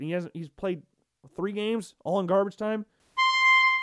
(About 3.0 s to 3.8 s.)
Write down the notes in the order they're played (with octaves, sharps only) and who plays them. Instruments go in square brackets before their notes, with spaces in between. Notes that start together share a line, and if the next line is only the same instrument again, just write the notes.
[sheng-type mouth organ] C6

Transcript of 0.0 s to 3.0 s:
He hasn't. He's played three games, all in garbage time,